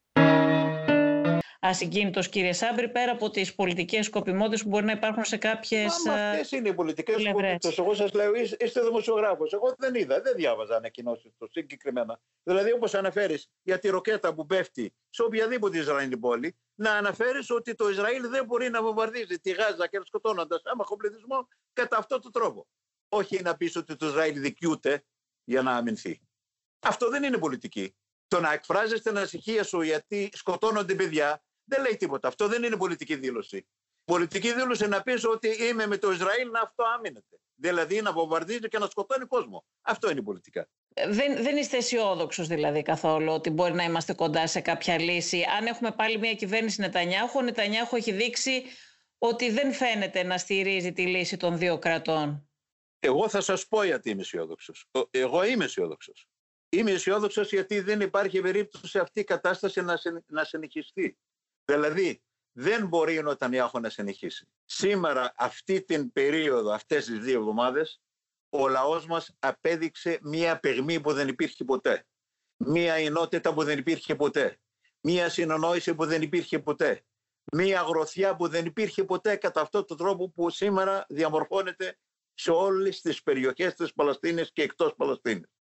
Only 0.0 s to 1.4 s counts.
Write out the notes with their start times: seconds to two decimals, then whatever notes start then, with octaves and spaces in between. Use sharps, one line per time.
0.16 D#3 C#4
0.88 D4
1.25 E3